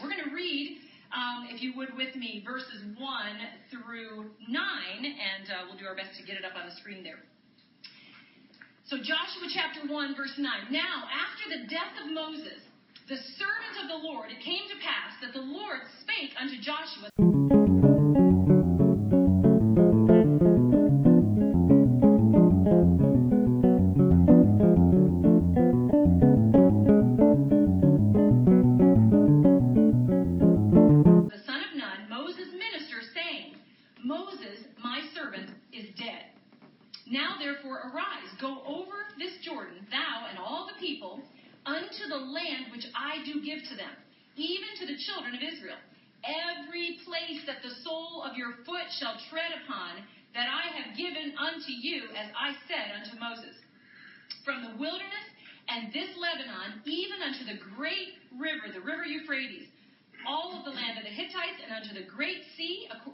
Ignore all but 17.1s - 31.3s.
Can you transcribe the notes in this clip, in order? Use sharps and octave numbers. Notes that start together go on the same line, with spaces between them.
F3 G#3
C#3
G#3 C#4
F#2
C#3 G#3 D4
D3
F#3 C#4
F#2
D3 F#3
F2
C#3 F#3 A3
G#2
F#3 C#4
F#2
C#3 F#3 A3
A2
F3 G#3
A2
F3 A3
D3
F3 G#3
B2
G#3 B3 D4
C#3
F3 B3 D4
G#2
G#3 C#4
F2
C#3 G#3 C#4
B2
G#3 C#4
A2
F3 G#3 D4
F#2
G#3
F3
F2
C#3 G#3 C#4
B2
G#3 B3
B2
F#3 B3
F#2
C#3 F#3
F2
F3 B3 D4
G#2
F3 G#3
F2
D3 F#3
F2
F3 A3 D4
F2
F3 B3
B2
G#3
D4
F2
C#3 G#3 B3
A2
F#3 A3 C#4
G#2
G#3 C#4
B2
A3 D4
C#3
G#3 D4
F#2
D3 F#3 C#4
G#2
G#3 B3 D4
B2
F#3 B3
B2
F#3 C#4
A2
G#3 D4
D3
F#3 C#4
B2
A3 D4
B2
F#3 C#4
F2
F3 G#3 C#4
G#2
F3 A3 D4
D3
F3 G#3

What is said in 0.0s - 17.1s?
We're going to read, um, if you would with me, verses 1 through 9, and uh, we'll do our best to get it up on the screen there. So Joshua chapter 1, verse 9. Now, after the death of Moses, the servant of the Lord, it came to pass that the Lord spake unto Joshua